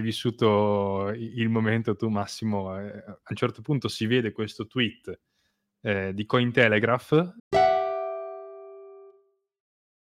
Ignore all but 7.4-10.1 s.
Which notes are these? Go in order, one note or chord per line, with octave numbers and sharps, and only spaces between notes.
G4 E5 F#5